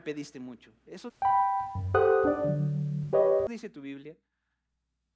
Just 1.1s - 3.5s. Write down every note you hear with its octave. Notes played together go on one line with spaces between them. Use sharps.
G5 B5
F#2
G4 A4 C5 F#5 D#6 F#6
D4 D5
D3 F#3
G4 B4 C#5 D#5